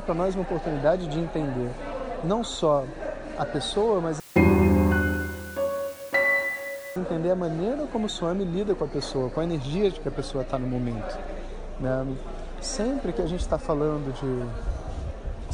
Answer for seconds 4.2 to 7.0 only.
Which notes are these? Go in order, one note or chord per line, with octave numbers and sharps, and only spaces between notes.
E2 G2 F#4 C5 C7 D#7
F#6
C#5
C#5 B6